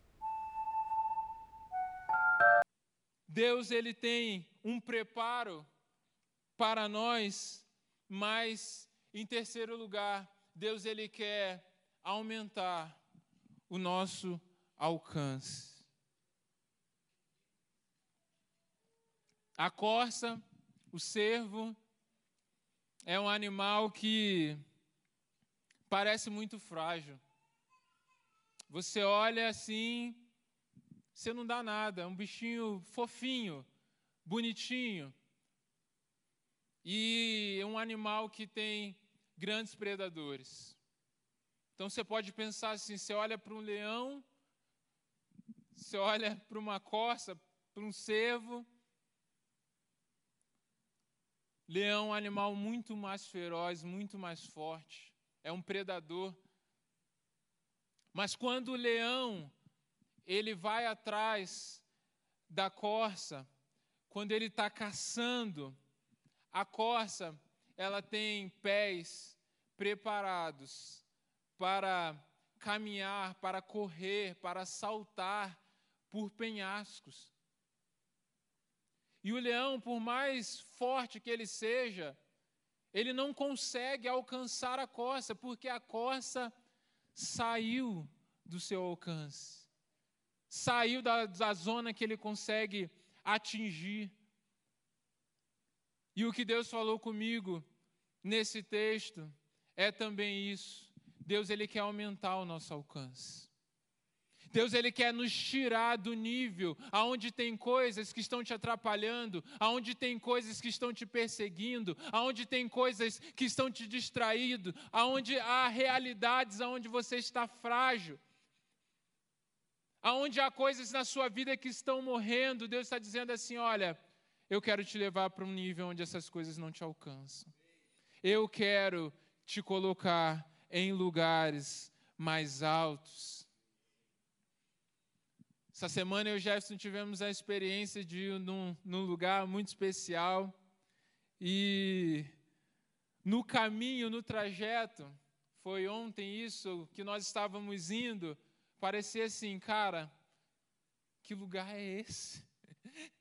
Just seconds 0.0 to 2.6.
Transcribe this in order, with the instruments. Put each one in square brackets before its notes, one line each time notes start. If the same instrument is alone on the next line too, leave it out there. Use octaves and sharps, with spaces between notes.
[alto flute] A5
F#5
[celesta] A5 F6
[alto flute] D5 [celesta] F5 E6 G6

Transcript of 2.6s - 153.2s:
Deus ele tem um preparo para nós, mas em terceiro lugar, Deus ele quer aumentar o nosso alcance. A corça o cervo é um animal que parece muito frágil. Você olha assim, você não dá nada, é um bichinho fofinho, bonitinho. e um animal que tem grandes predadores. Então você pode pensar assim: você olha para um leão, você olha para uma corça, para um cervo. Leão é um animal muito mais feroz, muito mais forte, é um predador. Mas quando o leão ele vai atrás da corça, quando ele está caçando, a corça ela tem pés preparados para caminhar, para correr, para saltar por penhascos. E o leão, por mais forte que ele seja, ele não consegue alcançar a corça, porque a corça saiu do seu alcance, saiu da, da zona que ele consegue atingir. E o que Deus falou comigo nesse texto é também isso. Deus ele quer aumentar o nosso alcance. Deus ele quer nos tirar do nível aonde tem coisas que estão te atrapalhando, aonde tem coisas que estão te perseguindo, aonde tem coisas que estão te distraindo, aonde há realidades aonde você está frágil. Aonde há coisas na sua vida que estão morrendo, Deus está dizendo assim: olha, eu quero te levar para um nível onde essas coisas não te alcançam. Eu quero te colocar em lugares mais altos. Essa semana eu e o Jefferson tivemos a experiência de ir num, num lugar muito especial e no caminho, no trajeto, foi ontem isso que nós estávamos indo, parecia assim, cara, que lugar é esse?